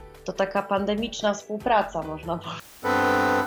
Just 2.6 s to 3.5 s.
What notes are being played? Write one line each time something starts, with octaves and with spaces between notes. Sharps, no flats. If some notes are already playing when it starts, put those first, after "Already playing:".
G2 B3 C4 A4 B4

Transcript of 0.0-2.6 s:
to taka pandemiczna współpraca, można